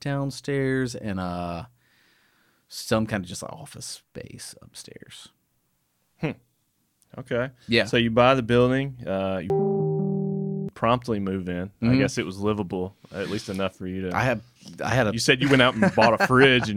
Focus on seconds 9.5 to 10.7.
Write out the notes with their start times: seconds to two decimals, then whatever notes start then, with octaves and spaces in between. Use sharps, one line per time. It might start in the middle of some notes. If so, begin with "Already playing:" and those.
Already playing: D#3 G4
9.59 G#3
9.80 D#3
9.99 G3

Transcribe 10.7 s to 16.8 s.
promptly move in. I Mhm. guess it was livable, at least enough for you to. I had I had a you said you went out and bought a fridge, and